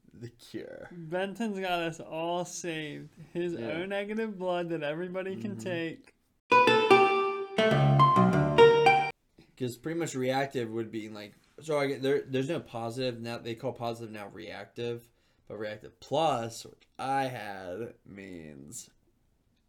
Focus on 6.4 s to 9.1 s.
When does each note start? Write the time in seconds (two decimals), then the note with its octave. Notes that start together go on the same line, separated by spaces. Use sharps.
6.52 B4
6.67 A4
6.91 G4
7.58 A3
7.71 C#2
7.99 C6
8.16 B1
8.33 D2
8.58 A#4
8.86 G5